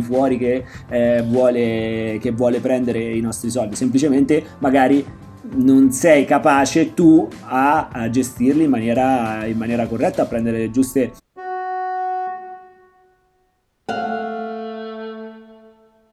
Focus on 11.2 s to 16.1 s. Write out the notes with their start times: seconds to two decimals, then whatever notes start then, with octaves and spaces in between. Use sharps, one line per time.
11.37 F#4
13.89 A3 F5 F#5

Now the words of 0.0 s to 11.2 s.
fuori che, eh, vuole, che vuole prendere i nostri soldi, semplicemente magari non sei capace tu a, a gestirli in maniera, in maniera, corretta, a prendere le giuste